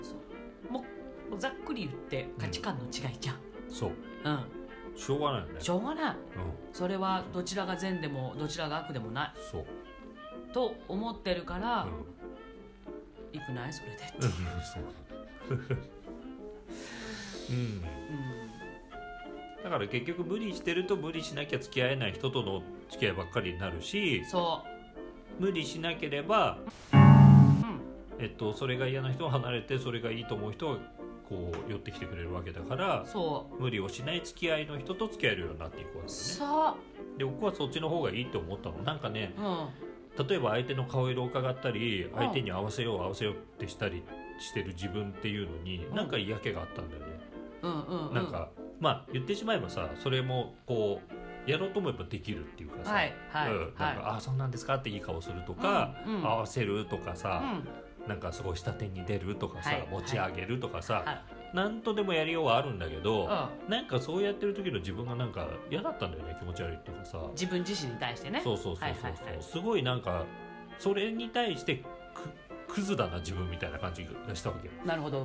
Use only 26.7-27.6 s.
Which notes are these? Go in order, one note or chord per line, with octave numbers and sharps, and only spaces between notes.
D2 G2 C#3